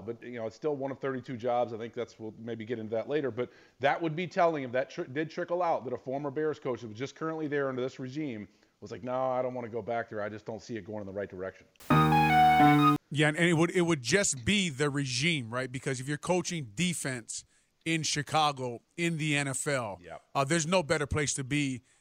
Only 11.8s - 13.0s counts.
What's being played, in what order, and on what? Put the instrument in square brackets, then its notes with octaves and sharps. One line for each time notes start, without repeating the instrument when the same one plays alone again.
[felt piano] D#2 [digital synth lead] D#6
[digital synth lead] G#5
F#5
[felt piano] D3
[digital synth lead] D#6